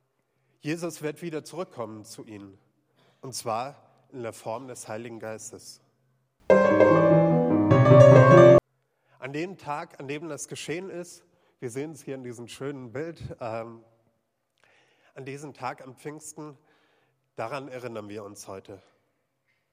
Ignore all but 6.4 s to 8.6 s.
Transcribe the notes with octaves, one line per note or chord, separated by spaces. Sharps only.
G3 C5
C#5
G#2
C5
E3
D5
E3
B3
G#2
C3 C#5
D5
C3
C#5
C3 C5
F3 C#5
D5